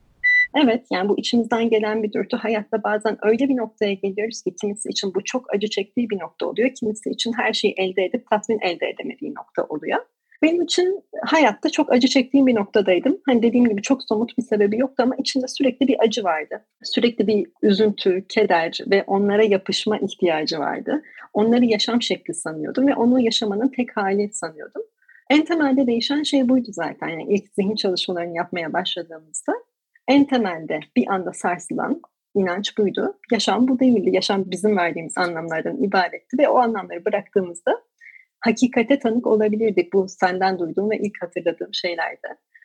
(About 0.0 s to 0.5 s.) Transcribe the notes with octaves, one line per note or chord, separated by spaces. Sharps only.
B6